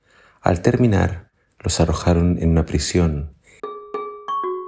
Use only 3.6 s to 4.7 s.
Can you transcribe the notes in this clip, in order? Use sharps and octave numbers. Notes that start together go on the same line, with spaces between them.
G#4
G#4
C#6
F#4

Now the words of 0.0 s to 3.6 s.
Al terminar, los arrojaron en una prisión